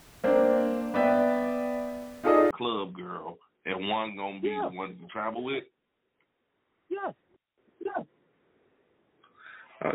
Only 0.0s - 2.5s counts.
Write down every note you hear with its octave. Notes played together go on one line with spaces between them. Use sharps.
A#3 C4 D4
B3 D5 E5 G5
D#4 F4 G#4 A4 D5 D#5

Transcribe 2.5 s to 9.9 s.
club girl, and one gonna be Yeah. the one to travel with. Yes. Yes. Oh,